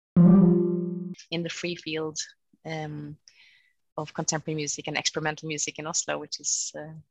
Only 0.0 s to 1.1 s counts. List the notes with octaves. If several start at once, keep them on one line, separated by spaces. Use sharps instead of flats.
F3
G3
F3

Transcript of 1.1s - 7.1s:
in the free field um, of contemporary music and experimental music in Oslo, which is uh,